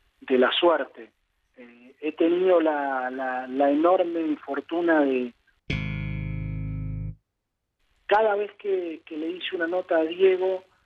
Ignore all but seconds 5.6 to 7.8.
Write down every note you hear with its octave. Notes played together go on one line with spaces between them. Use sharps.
G#1 C3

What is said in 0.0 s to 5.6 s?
la suerte. Eh, he tenido la, la, la, enorme fortuna de,